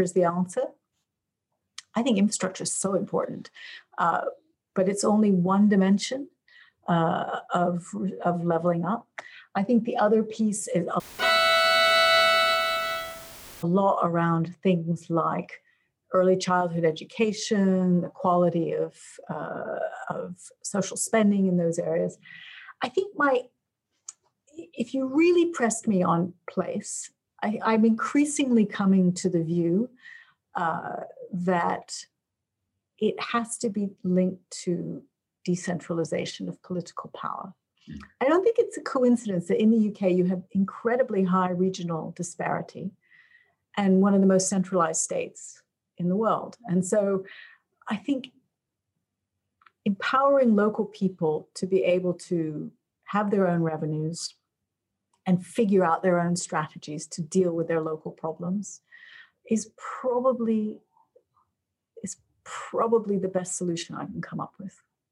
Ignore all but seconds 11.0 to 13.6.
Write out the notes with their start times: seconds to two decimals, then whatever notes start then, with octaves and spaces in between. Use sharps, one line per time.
11.19 E5 F#5